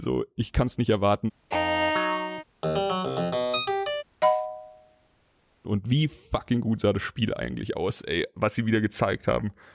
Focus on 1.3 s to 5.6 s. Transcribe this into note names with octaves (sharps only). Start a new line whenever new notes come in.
F2 D#4
F#3
D#2
G3
F#3
C2
F2
B2
D#6
G4
D5
D#5 F#5 B5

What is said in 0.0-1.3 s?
So, ich kann es nicht erwarten.